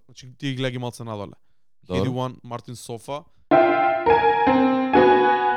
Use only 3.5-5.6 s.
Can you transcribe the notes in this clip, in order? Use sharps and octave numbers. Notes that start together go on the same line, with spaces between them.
F4 E5 G5
A#4 G#5
C4
B3 F#4 G#5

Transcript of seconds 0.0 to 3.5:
Значи ти ги гледаги малце надоле. Heady One, Martin Sofa,